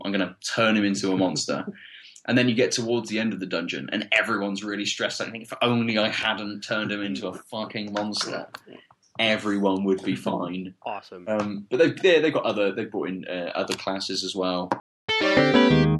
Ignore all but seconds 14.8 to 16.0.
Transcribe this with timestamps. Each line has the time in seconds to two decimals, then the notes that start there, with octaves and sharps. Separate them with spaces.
15.09 A4
15.21 G3 D#4 C#5 D5
15.37 D3 C4 G4
15.54 A3 B3 C#4 B4
15.71 D#2 D#3 G#3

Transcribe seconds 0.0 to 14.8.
I'm going to turn him into a monster. And then you get towards the end of the dungeon, and everyone's really stressed out. I think if only I hadn't turned him into a fucking monster, everyone would be fine. awesome. Um, but they've yeah, they've got other they've brought in uh, other classes as well.